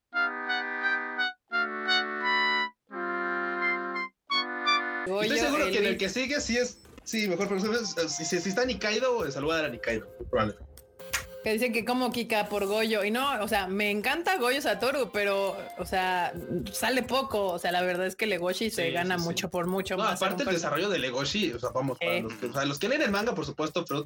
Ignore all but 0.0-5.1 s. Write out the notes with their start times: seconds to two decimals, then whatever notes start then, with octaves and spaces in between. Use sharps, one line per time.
0.13 B3 D#4 G4 F5
0.48 F#5
0.82 G5
1.18 F#5
1.52 A3 D4 F#4 F5
1.88 F#5
2.22 B5
2.91 G3 C4 F4
3.60 C6
3.95 C6
4.29 B3 D4 F4 C#6
4.64 D6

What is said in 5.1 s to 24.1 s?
Goyo. Estoy seguro que en el que sigue sí es. Sí, mejor, pero si, si, está Nikaido, saludar a Nikaido, probablemente. Que dicen que como Kika por Goyo. Y no, o sea, me encanta Goyo Satoru, pero, o sea, sale poco. O sea, la verdad es que Legoshi se gana mucho por mucho no, Aparte el desarrollo de Legoshi, o sea, vamos, para los, que, o sea, los que leen el manga, por supuesto, pero